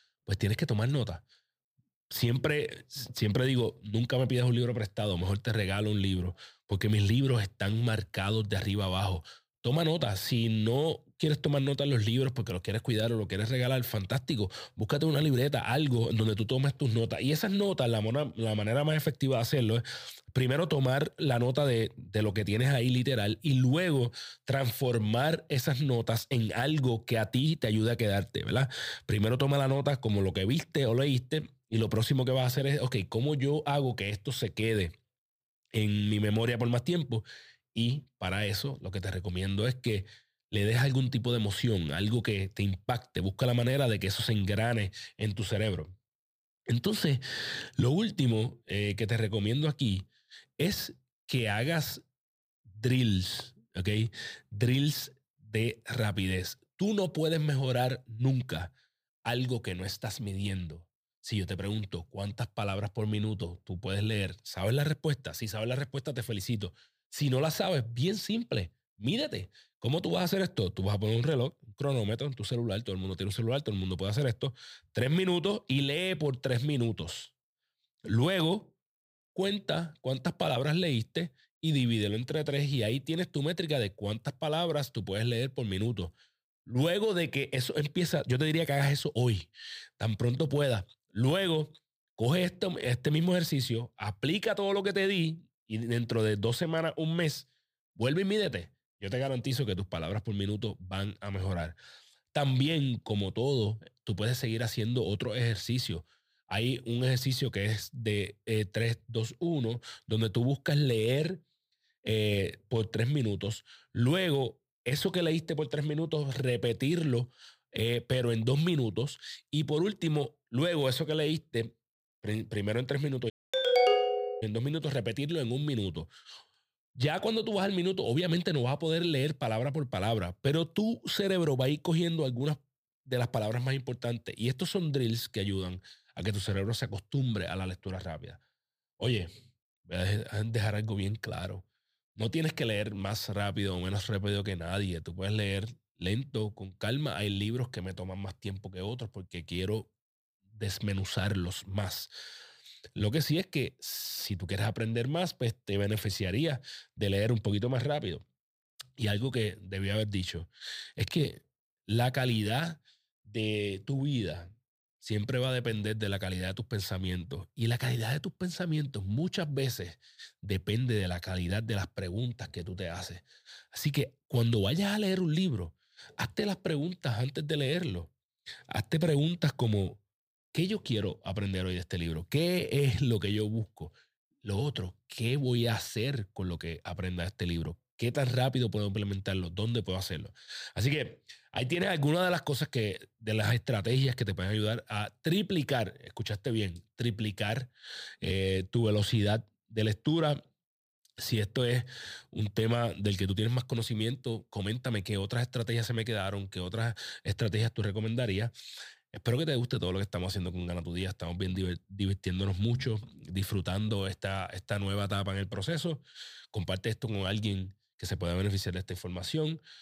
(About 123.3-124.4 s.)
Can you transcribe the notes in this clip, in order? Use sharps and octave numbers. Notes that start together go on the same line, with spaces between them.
C5
B4
F#5
G#4